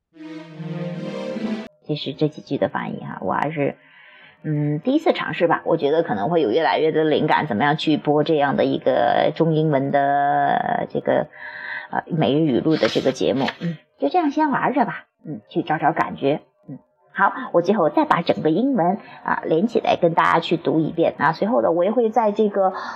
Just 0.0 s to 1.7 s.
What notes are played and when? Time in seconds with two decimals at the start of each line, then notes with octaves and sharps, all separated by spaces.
0.11 E3 D#4
0.48 D#3 F3
0.89 D#3 G3 A#3 C5
1.27 G#3 A3 B3 E4 G4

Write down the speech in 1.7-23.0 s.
这是这几句的翻译哈，我还是。嗯，第一次尝试吧，我觉得可能会有越来越的灵感，怎么样去播这样的一个中英文的这个呃每日语录的这个节目，嗯，就这样先玩着吧，嗯，去找找感觉，嗯，好，我最后再把整个英文啊连起来跟大家去读一遍啊，随后的我也会在这个